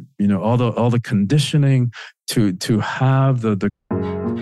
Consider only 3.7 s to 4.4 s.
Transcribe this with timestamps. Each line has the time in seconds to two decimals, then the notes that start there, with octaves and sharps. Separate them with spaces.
3.91 F#2 C#3 G#3
4.24 A#2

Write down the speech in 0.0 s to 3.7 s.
you know all the all the conditioning to to have the the